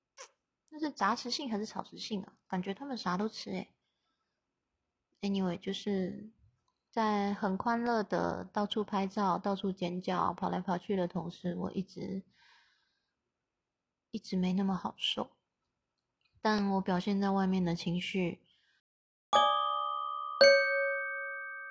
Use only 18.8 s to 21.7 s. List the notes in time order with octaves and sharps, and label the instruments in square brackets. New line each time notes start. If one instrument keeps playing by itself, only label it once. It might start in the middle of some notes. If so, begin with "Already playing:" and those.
[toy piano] D5 G#5 [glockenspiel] D6 D#6 G7
[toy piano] C#5 [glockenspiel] G6 C#7